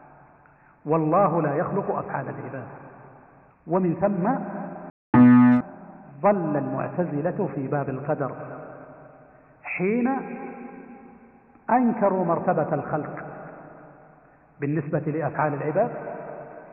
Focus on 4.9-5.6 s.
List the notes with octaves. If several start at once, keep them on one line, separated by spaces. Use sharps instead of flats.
B2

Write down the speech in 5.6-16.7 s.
ظل المعتزلة في باب القدر حين أنكروا مرتبة الخلق بالنسبة لأفعال العباد